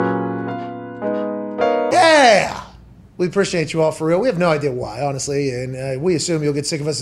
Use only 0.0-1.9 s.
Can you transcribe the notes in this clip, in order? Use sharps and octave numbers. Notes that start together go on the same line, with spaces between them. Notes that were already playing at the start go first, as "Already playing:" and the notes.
Already playing: A#2 F#3 C#4 G#4 B4
B3 F4 B4 F5
G#3 B3 D#4
B3 D#4 A#4 C#5 F5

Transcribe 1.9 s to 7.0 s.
Yeah. Yeah. We appreciate you all for real. We have no idea why, honestly, and uh, we assume you'll get sick of us